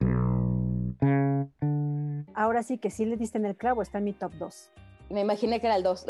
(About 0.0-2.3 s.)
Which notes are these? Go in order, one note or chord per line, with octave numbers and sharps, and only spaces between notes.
B1
C#3
D3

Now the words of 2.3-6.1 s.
Ahora sí que sí le diste en el clavo, está en mi top 2. Me imaginé que era el 2.